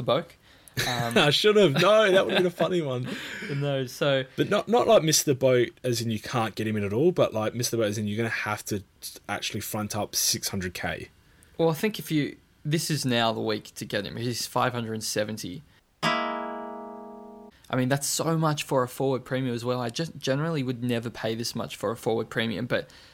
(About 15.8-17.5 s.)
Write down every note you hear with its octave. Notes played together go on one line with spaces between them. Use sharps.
G#3 A#3 E4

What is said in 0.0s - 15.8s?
Boak? Um, I should have. No, that would have been a funny one. no, so but not not like Mr. Boat, as in you can't get him in at all, but like Mr. Boat, as in you're going to have to actually front up 600k. Well, I think if you this is now the week to get him. He's 570.